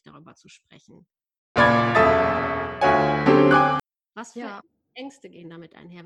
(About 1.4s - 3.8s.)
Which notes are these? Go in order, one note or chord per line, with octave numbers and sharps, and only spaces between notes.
F#1 A#2 D5 B5 G#6
E1 F#2 A4 E5 D#6 A6
D2 F4 F#4 C#5 G#5
D3 F#3 C4 C#4 G4 A4
G5 G#5 D6 F#6